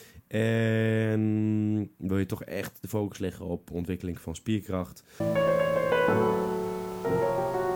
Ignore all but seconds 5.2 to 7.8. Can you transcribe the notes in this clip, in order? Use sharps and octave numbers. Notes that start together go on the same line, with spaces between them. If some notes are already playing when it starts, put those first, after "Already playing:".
Already playing: A2 E3 D5
C#5
C5
C#5
C5
B4
A2 F#3 A4
C3 F3 A#4
C#5
G4
F#4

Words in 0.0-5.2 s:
En wil je toch echt de focus leggen op ontwikkeling van spierkracht,